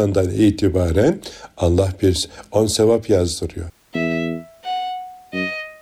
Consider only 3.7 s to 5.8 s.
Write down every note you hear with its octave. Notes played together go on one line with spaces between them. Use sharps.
E2 E5
F#5
F#2 D#5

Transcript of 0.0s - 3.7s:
andan itibaren Allah bir on sevap yazdırıyor.